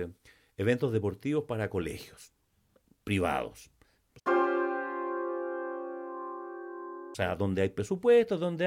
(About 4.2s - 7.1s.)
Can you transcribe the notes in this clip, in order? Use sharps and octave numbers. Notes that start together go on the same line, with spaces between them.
C#4 F4 G4 C5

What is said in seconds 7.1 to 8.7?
sea, donde hay presupuestos, donde